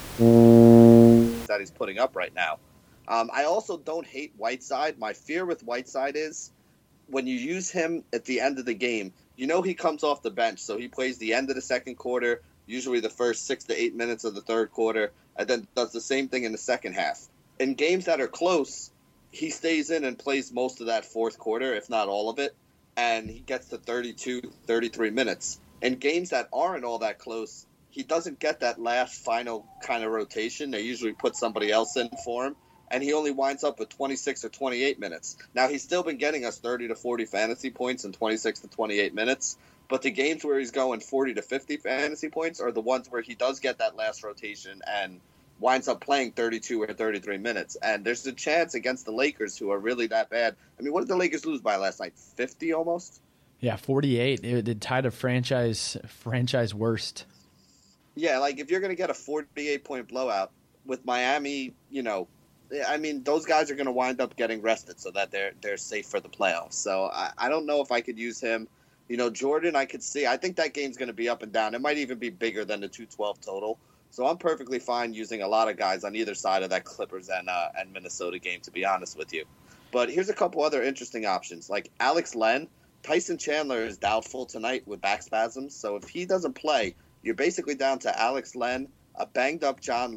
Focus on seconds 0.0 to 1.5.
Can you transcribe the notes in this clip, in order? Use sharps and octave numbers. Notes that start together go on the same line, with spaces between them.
A#2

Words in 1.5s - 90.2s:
that he's putting up right now. Um, I also don't hate Whiteside. My fear with Whiteside is when you use him at the end of the game, you know he comes off the bench, so he plays the end of the second quarter, usually the first six to eight minutes of the third quarter, and then does the same thing in the second half. In games that are close, he stays in and plays most of that fourth quarter, if not all of it, and he gets to 32, 33 minutes. In games that aren't all that close, he doesn't get that last final kind of rotation. They usually put somebody else in for him and he only winds up with 26 or 28 minutes. Now he's still been getting us 30 to 40 fantasy points in 26 to 28 minutes, but the games where he's going 40 to 50 fantasy points are the ones where he does get that last rotation and winds up playing 32 or 33 minutes. And there's a chance against the Lakers who are really that bad. I mean, what did the Lakers lose by last night? 50 almost? Yeah, 48. It, it tied a franchise franchise worst. Yeah, like if you're going to get a 48 point blowout with Miami, you know, I mean, those guys are going to wind up getting rested so that they're they're safe for the playoffs. So I, I don't know if I could use him. You know, Jordan, I could see. I think that game's going to be up and down. It might even be bigger than the 212 total. So I'm perfectly fine using a lot of guys on either side of that Clippers and uh, and Minnesota game. To be honest with you, but here's a couple other interesting options like Alex Len. Tyson Chandler is doubtful tonight with back spasms. So if he doesn't play, you're basically down to Alex Len, a banged up Jon